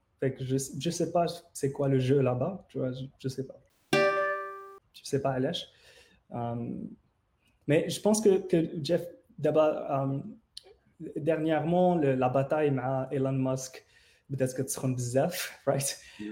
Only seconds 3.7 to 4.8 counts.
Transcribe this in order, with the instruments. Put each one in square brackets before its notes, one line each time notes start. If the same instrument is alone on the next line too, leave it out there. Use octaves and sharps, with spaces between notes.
[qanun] G4 [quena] D5
[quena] D5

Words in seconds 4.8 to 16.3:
جو سي با علاش Mais je pense que, Jeff, d'abord, euh, dernièrement, la bataille avec Elon Musk, peut-être que tu bzaf, right?